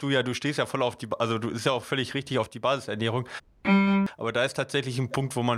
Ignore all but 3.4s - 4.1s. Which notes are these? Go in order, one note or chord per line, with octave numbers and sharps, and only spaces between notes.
G3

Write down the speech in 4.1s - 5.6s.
aber da ist tatsächlich ein Punkt, wo man